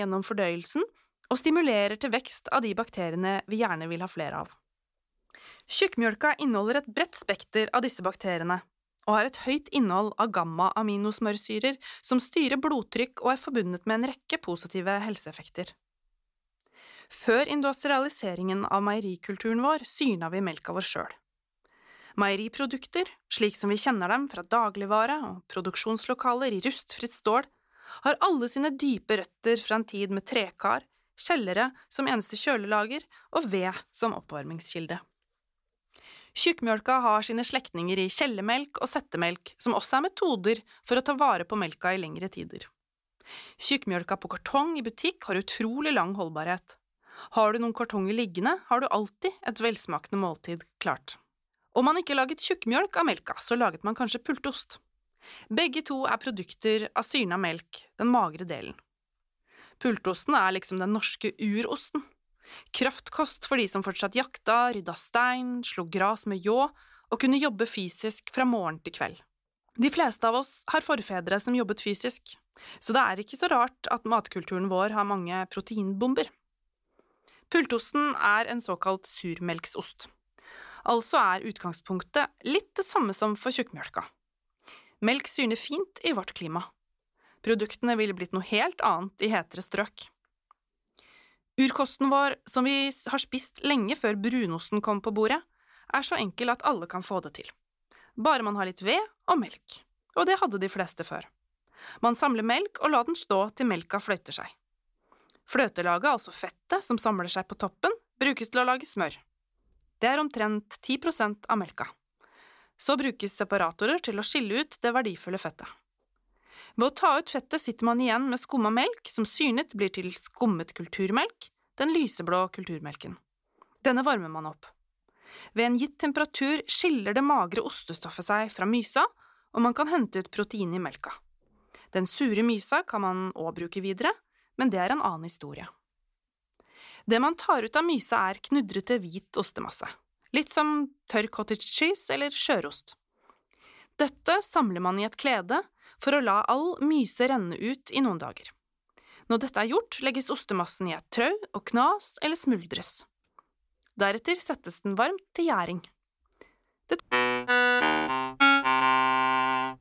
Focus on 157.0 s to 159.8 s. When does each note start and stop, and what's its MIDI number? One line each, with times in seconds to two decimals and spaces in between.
157.12 157.39 47
157.49 157.79 59
157.81 158.06 39
158.08 158.28 48
158.41 158.57 61
158.64 158.80 48
158.81 159.67 48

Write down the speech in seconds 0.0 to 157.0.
gjennom fordøyelsen og stimulerer til vekst av de bakteriene vi gjerne vil ha flere av. Tjukkmjølka inneholder et bredt spekter av disse bakteriene og har et høyt innhold av gamma-aminosmørsyrer som styrer blodtrykk og er forbundet med en rekke positive helseeffekter. Før industrialiseringen av meierikulturen vår syrna vi melka vår sjøl. Meieriprodukter, slik som vi kjenner dem fra dagligvare og produksjonslokaler i rustfritt stål, har alle sine dype røtter fra en tid med trekar, kjellere som eneste kjølelager og ved som oppvarmingskilde. Tjukkmjølka har sine slektninger i kjellemelk og settemelk, som også er metoder for å ta vare på melka i lengre tider. Tjukkmjølka på kartong i butikk har utrolig lang holdbarhet. Har du noen kartonger liggende, har du alltid et velsmakende måltid klart. Om man ikke laget tjukkmjølk av melka, så laget man kanskje pultost. Begge to er produkter av syrna melk, den magre delen. Pultosten er liksom den norske urosten. Kraftkost for de som fortsatt jakta, rydda stein, slo gras med ljå og kunne jobbe fysisk fra morgen til kveld. De fleste av oss har forfedre som jobbet fysisk, så det er ikke så rart at matkulturen vår har mange proteinbomber. Pultosten er en såkalt surmelksost. Altså er utgangspunktet litt det samme som for tjukkmjølka. Melk syrner fint i vårt klima. Produktene ville blitt noe helt annet i hetere strøk. Urkosten vår, som vi har spist lenge før brunosten kom på bordet, er så enkel at alle kan få det til. Bare man har litt ved og melk, og det hadde de fleste før. Man samler melk og lar den stå til melka fløyter seg. Fløtelaget, altså fettet som samler seg på toppen, brukes til å lage smør. Det er omtrent 10% av melka. Så brukes separatorer til å skille ut det verdifulle fettet. Ved å ta ut fettet sitter man igjen med skumma melk, som syrnet blir til skummet kulturmelk, den lyseblå kulturmelken. Denne varmer man opp. Ved en gitt temperatur skiller det magre ostestoffet seg fra mysa, og man kan hente ut protein i melka. Den sure mysa kan man òg bruke videre, men det er en annen historie. Det man tar ut av mysa, er knudrete, hvit ostemasse, litt som tørr cottage cheese eller skjørost. Dette samler man i et klede for å la all myse renne ut i noen dager. Når dette er gjort, legges ostemassen i et trau og knas eller smuldres. Deretter settes den varmt til gjæring. Det